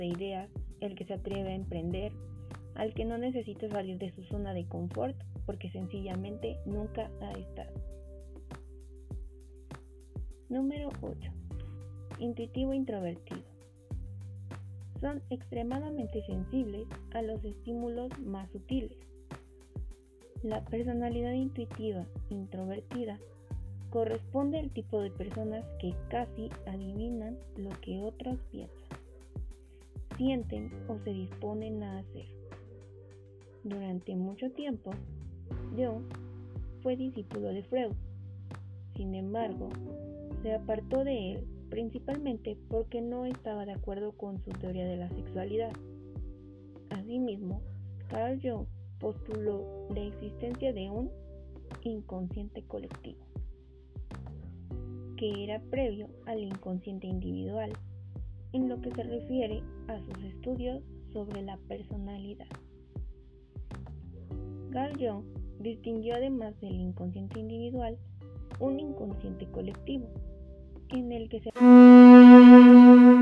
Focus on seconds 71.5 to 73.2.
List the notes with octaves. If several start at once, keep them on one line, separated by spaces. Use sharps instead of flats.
B3
B3